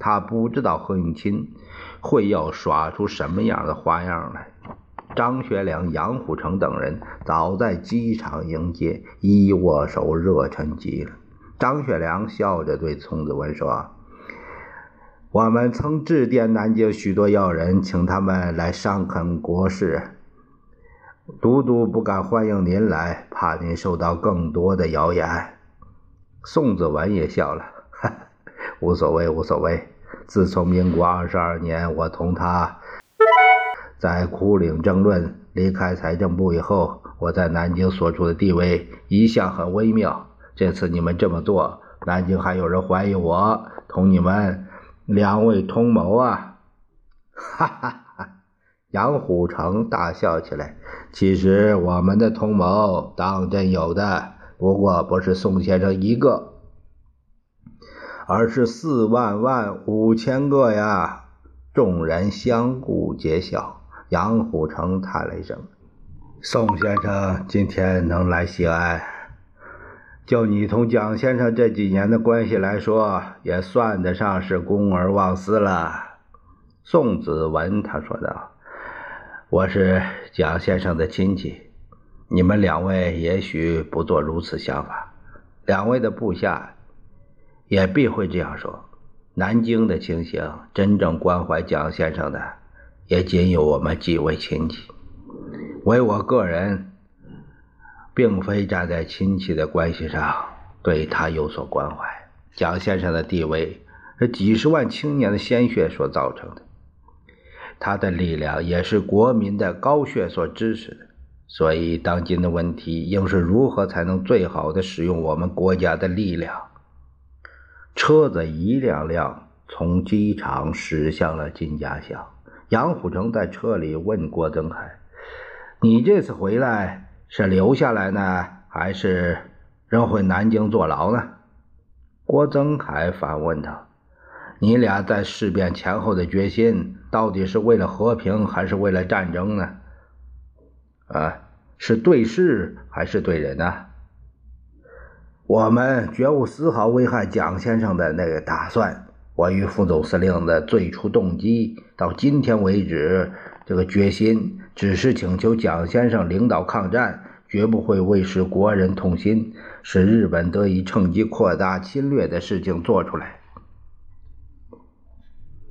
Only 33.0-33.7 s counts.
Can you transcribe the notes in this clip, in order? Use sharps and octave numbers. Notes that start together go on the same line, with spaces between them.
A4
E5
B5
F#5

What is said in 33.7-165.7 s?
在苦岭争论。”离开财政部以后，我在南京所处的地位一向很微妙。这次你们这么做，南京还有人怀疑我同你们两位通谋啊！哈哈哈！杨虎城大笑起来。其实我们的通谋当真有的，不过不是宋先生一个，而是四万万五千个呀！众人相顾皆笑。杨虎城叹了一声：“宋先生今天能来西安，就你同蒋先生这几年的关系来说，也算得上是公而忘私了。”宋子文他说道：“我是蒋先生的亲戚，你们两位也许不做如此想法。两位的部下也必会这样说。南京的情形，真正关怀蒋先生的，也仅有我们几位亲戚。为我个人，并非站在亲戚的关系上对他有所关怀。蒋先生的地位是几十万青年的鲜血所造成的，他的力量也是国民的高血所支持的。所以，当今的问题应是如何才能最好的使用我们国家的力量。车子一辆辆从机场驶向了金家巷。杨虎城在车里问郭增海：“你这次回来是留下来呢，还是扔回南京坐牢呢？”郭增海反问他：“你俩在事变前后的决心，到底是为了和平，还是为了战争呢？”啊，是对事还是对人呢？我们绝无丝毫危害蒋先生的那个打算。我与副总司令的最初动机，到今天为止，这个决心只是请求蒋先生领导抗战，绝不会为使国人痛心，使日本得以趁机扩大侵略的事情做出来。